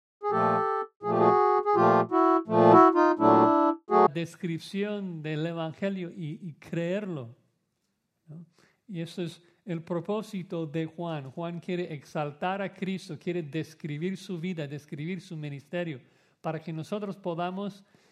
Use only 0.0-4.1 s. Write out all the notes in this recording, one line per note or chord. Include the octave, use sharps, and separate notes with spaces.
G#4
A#2 F3 A3 G4 A4
A#2 F3 A3 G#4
G4
F#4 G#4
G#4
A#2 F3 A3 F4 G4
E4 F#4
A#2 F3 A3
E4 F#4
D#4 F4
A#2 F#3 A3 D4 E4
F#3 A3 F#4 G#4